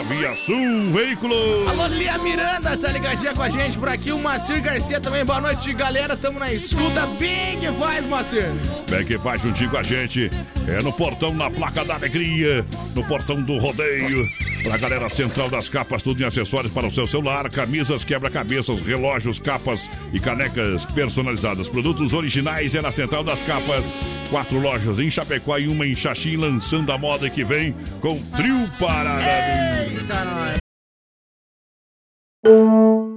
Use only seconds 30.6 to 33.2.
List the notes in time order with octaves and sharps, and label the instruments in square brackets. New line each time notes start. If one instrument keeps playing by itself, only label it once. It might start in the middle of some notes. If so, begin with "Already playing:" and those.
[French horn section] A3 [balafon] A4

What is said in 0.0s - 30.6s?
Via Sul Veículos. Alô, Lia Miranda, tá ligadinha com a gente por aqui. O Macir Garcia também. Boa noite, galera. Tamo na escuta. Bem que faz, Macir. Bem que faz juntinho com a gente. É no portão, na placa da alegria, no portão do rodeio. Pra galera central das capas, tudo em acessórios para o seu celular, camisas, quebra-cabeças, relógios, capas e canecas personalizadas. Produtos originais é na central das capas. Quatro lojas em Chapecó e uma em Xaxim, lançando a moda que vem com trio parada. Eita, nós.